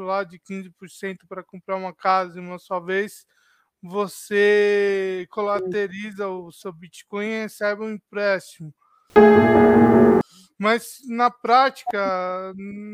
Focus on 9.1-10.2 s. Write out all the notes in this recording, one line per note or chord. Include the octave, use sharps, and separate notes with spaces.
A3 G#4
A#2
C2
A#2
F#3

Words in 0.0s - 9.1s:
lá de 15% para comprar uma casa uma só vez, você colateriza o seu Bitcoin e recebe um empréstimo.